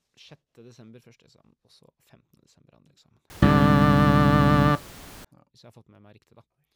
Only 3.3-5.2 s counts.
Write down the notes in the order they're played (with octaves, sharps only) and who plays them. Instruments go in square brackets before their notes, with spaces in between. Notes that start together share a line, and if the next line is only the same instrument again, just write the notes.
[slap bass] C2 G#2 [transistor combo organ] D3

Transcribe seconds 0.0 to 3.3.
Ja, 6. desember første eksamen, og så 15. desember andre eksamen.